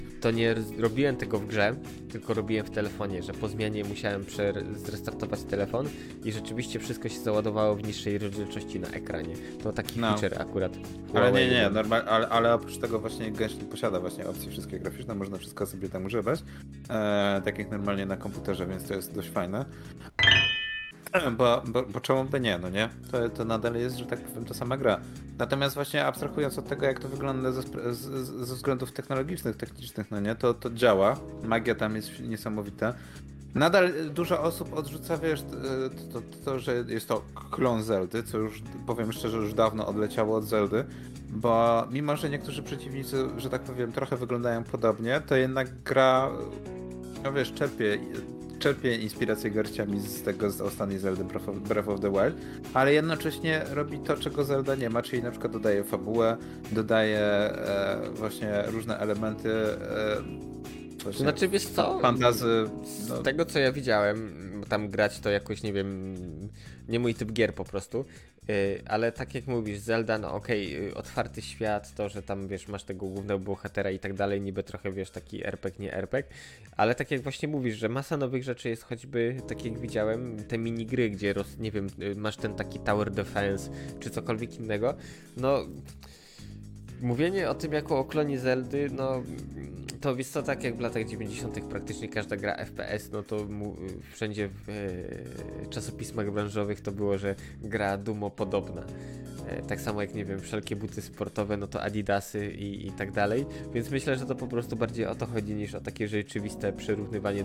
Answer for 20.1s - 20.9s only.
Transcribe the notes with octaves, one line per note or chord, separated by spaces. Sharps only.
A6 B6 D#7 F#7 G7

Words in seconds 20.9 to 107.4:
Bo, bo, bo czemu by nie, no nie? To, to nadal jest, że tak powiem, ta sama gra. Natomiast właśnie abstrahując od tego, jak to wygląda ze, ze, względów technologicznych, technicznych, no nie, to, to działa. Magia tam jest niesamowita. Nadal dużo osób odrzuca, wiesz, to, to, to, że jest to klon Zeldy, co już, powiem szczerze, już dawno odleciało od Zeldy, bo mimo, że niektórzy przeciwnicy, że tak powiem, trochę wyglądają podobnie, to jednak gra, no wiesz, czerpie czerpie inspirację garściami z tego z ostatniej Zelda Breath of, Breath of the Wild, ale jednocześnie robi to, czego Zelda nie ma, czyli na przykład dodaje fabułę, dodaje e, właśnie różne elementy e, właśnie znaczy wiesz co? Fantazy. No. Z tego co ja widziałem, tam grać to jakoś nie wiem, nie mój typ gier po prostu. Y, ale tak jak mówisz, Zelda, no okej, okay, otwarty świat, to, że tam wiesz, masz tego głównego bohatera i tak dalej, niby trochę wiesz, taki RPG, nie RPG, ale tak jak właśnie mówisz, że masa nowych rzeczy jest choćby, tak jak widziałem, te minigry, gdzie roz, nie wiem, y, masz ten taki tower defense, czy cokolwiek innego, no mówienie o tym jako o klonie Zeldy, no to wiesz co, tak jak w latach 90. praktycznie każda gra FPS, no to mu, wszędzie w e, czasopismach branżowych to było, że gra Dumo podobna. E, tak samo jak, nie wiem, wszelkie buty sportowe, no to Adidasy i, i tak dalej. Więc myślę, że to po prostu bardziej o to chodzi niż o takie rzeczywiste przyrównywanie